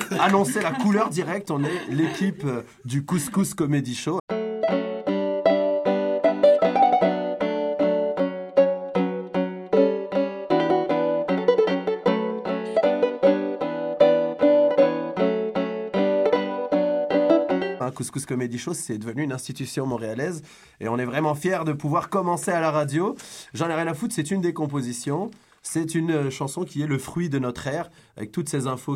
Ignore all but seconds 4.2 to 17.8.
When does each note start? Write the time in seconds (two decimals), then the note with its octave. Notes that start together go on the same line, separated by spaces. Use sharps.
4.30 F#3 A3
4.63 E5
4.68 F#3 A3 C#4
5.07 G3 D4
5.46 G3 D4 E5
5.85 G3 B3 D4
6.24 G3 B3 D4 E5
6.43 D5
6.62 F#3 E5
6.65 B3 D4
6.76 G5
6.82 F#5
6.92 F#5
7.01 F#3 B3 D4 E5
7.40 F#3 A3 D4
7.79 F#3 A3 D4
8.17 F#3 C#4
8.57 F#3 C#4 C#5
8.95 F#3 C#4 B4
9.34 F#3 C#4
9.73 G3 C#4 A4
10.12 G3 C#4
10.50 E3 B3 D4 F#4
10.60 G4
10.70 F#4
10.89 E3 B3 D4
11.28 F#3 C#4 G4
11.38 A4
11.48 B4
11.58 A4
11.67 F#3 C#4 G4
11.87 A4
12.06 F#3 A3 C#4 B4
12.45 F#3 A3 C#4
12.77 E5
12.83 G3 B3 D4 D5
13.03 B4
13.23 G3 B3 D4 C#5
13.61 E3 B3 D4
14.00 E3 B3 D4 D5
14.39 E3 B3 D4
14.71 B4
14.78 E3 B3 D4 C#5
15.17 F#3 A3 C#4
15.55 F#3 A3 C#4
15.94 G3 B3 D4
16.26 A4
16.33 G3 B3 D4 B4
16.72 F#3 B3 D4
17.10 F#3 B3 D4 G4
17.30 E4
17.49 F#3 C#4 F#4
17.62 G4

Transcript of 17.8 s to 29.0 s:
Hein. Couscous Comedy Show, c'est devenu une institution montréalaise et on est vraiment fiers de pouvoir commencer à la radio. J'en ai rien à foutre, c'est une des compositions. C'est une euh, chanson qui est le fruit de notre ère, avec toutes ces infos